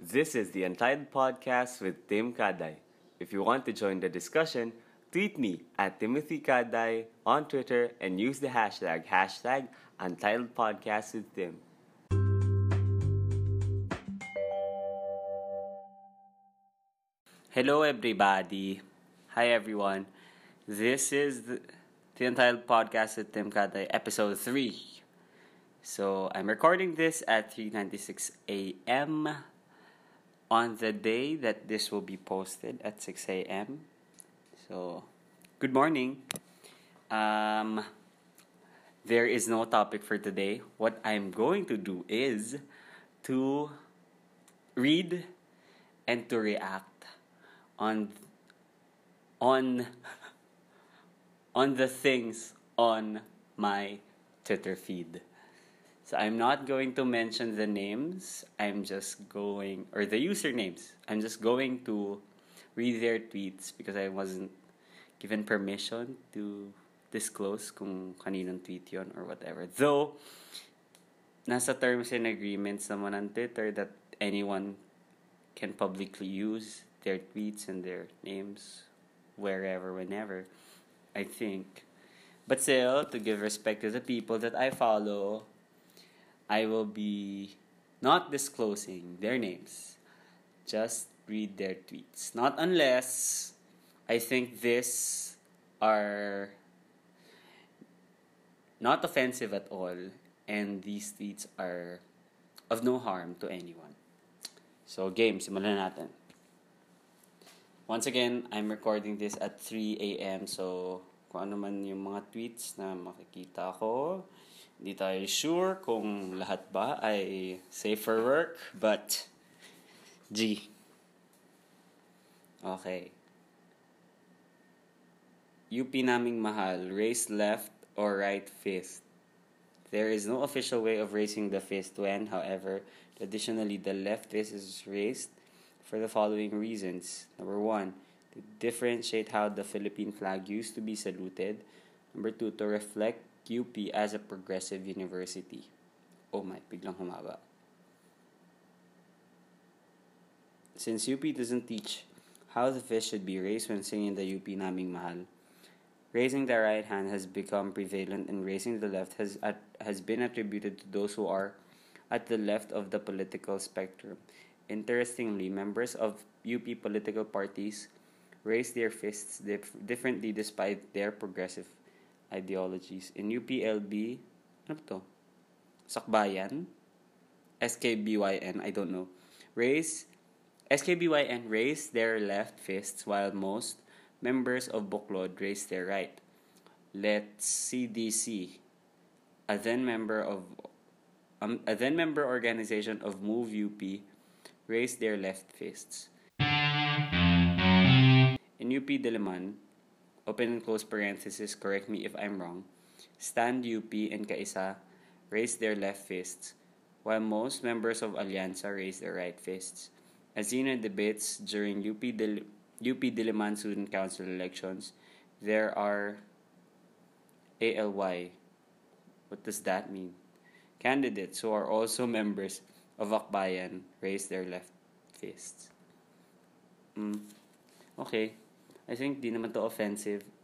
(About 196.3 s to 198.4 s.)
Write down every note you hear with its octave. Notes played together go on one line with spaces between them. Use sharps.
D3
F2
F#2
C3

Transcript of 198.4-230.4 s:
In UP Diliman, open and close parenthesis, correct me if I'm wrong, Stand UP and Kaisa raise their left fists, while most members of Alianza raise their right fists. As seen in debates during UP, Dil- UP Diliman Student Council elections, there are ALY. What does that mean? Candidates who are also members of Akbayan raise their left fists. Mm. Okay. I think di naman to offensive.